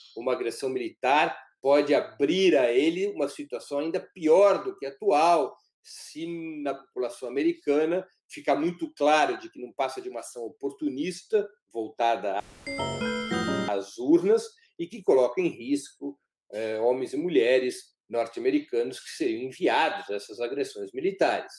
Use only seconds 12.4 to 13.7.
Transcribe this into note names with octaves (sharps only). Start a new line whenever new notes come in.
C#4 C7
F#1 C#2 E5 A#5 E6 G7
A3 B4 F6 G6 D#7
F#2 A2 F3 B3 D#6 G6 A#6
A#2 F#3 G3 C#4 D#4 G#4